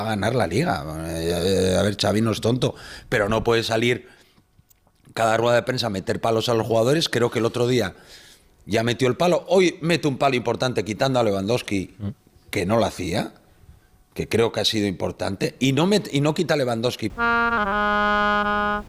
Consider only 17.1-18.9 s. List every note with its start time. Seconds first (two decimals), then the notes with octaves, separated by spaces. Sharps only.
17.19 A#3
17.51 A#3
17.58 G#3
17.65 G3
17.72 G#3
18.44 G#3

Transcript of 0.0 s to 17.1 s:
ganar la liga. Eh, A ver, Xavi no es tonto, pero no puede salir cada rueda de prensa a meter palos a los jugadores. Creo que el otro día ya metió el palo. Hoy mete un palo importante quitando a Lewandowski, que no lo hacía, que creo que ha sido importante. Y no, met- y no quita Lewandowski